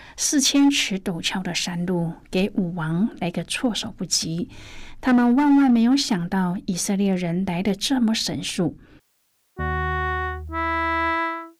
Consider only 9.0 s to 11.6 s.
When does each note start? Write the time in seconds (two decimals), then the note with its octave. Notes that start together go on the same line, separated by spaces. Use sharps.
9.59 D#2 F#4
10.52 E4